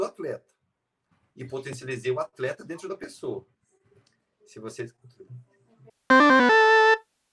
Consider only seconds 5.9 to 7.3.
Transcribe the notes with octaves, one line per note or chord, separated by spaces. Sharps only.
C4
D4
C4
B3
A4